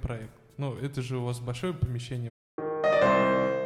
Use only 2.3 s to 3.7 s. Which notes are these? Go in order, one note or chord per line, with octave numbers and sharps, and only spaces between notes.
D#3
D#5
D5
C2 C5